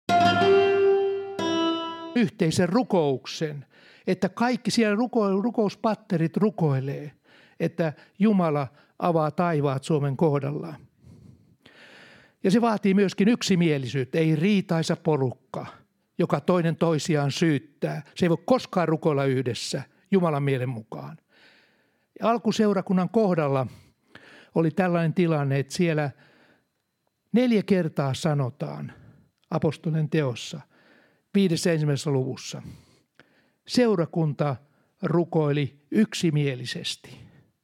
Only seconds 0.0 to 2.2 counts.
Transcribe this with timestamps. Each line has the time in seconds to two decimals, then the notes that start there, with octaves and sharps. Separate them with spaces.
0.09 F4
0.20 E4
0.25 F4
0.41 G4
1.39 E4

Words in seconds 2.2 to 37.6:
yhteisen rukouksen, että kaikki siellä ruko- rukouspatterit rukoilee, että Jumala avaa taivaat Suomen kohdalla. Ja se vaatii myöskin yksimielisyyttä, ei riitaisa porukka, joka toinen toisiaan syyttää. Se ei voi koskaan rukoilla yhdessä Jumalan mielen mukaan. Alkuseurakunnan kohdalla oli tällainen tilanne, että siellä neljä kertaa sanotaan apostolien teossa viidessä ensimmäisessä luvussa. Seurakunta rukoili yksimielisesti.